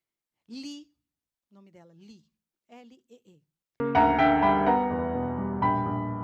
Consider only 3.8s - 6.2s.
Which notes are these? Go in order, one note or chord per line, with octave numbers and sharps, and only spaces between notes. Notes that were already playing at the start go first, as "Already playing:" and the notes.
Already playing: C#3 A#3
D2 F#5 A#5
D3 E5 G5
G3 G5 B5
B3 F#5 A#5
E2
B2
G3
A#1 G5 B5
A#1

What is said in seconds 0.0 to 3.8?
Li, nome dela, Li, L-E-E,